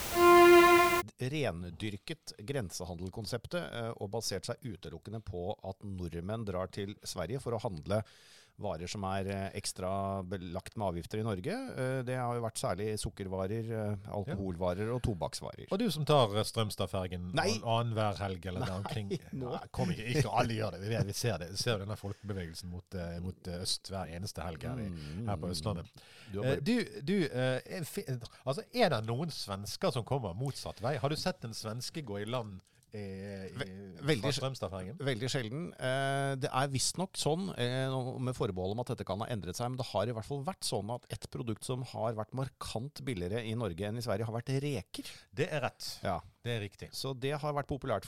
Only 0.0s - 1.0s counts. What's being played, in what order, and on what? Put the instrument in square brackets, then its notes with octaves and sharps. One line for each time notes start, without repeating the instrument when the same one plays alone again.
[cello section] F4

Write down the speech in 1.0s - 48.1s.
rendyrket grensehandelkonseptet eh, og basert seg utelukkende på at nordmenn drar til Sverige for å handle varer som er eh, ekstra belagt med avgifter i Norge. Eh, Det har jo vært særlig sukkervarer, eh, alkoholvarer og tobakksvarer. Og du som tar Strømstadfergen annenhver helg eller der omkring. nå. Nei, kom ikke, ikke alle gjør det. Vi, vet, vi ser det. Vi ser denne folkebevegelsen mot, mot øst hver eneste helg her, her på Østlandet. Du Du, du altså, er det noen svensker som kommer motsatt vei? Har du sett en svenske gå i land veldig fra sj- Veldig sjelden. Eh, det er visstnok sånn, eh, med forbehold om at dette kan ha endret seg, men det har i hvert fall vært sånn at et produkt som har vært markant billigere i Norge enn i Sverige, har vært reker. Det er rett. Ja. Det er riktig. Så det har vært populært